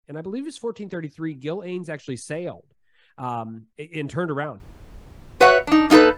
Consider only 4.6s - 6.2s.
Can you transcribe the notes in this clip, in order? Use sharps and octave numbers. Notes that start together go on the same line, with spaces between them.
F#4 B4 C#5 E5 F#5
D4 D#4
A#3 D#4 F4 A4 B4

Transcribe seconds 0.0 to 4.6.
And I believe it was 1433. Gil Eanes actually sailed um, and turned around.